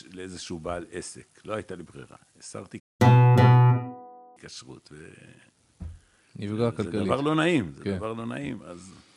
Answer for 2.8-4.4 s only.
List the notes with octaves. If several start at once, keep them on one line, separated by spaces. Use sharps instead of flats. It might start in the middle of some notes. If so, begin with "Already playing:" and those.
B2
B2